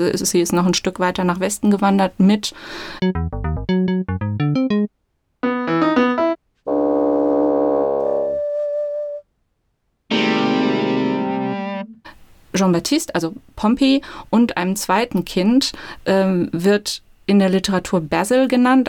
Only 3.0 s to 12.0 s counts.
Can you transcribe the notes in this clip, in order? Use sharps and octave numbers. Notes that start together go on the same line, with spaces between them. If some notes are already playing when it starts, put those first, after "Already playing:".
F#3
E2
G1
D#2
G#1
F#3
F#3
F#2
G#2
D3
C4
G#3
B3
E3
D#4
B3
E4
C#2 D4
D5
G#1 C3 G3 A3 A#3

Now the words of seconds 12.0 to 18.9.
Jean-Baptiste, also Pompey, und einem zweiten Kind ähm, wird in der Literatur Basil genannt,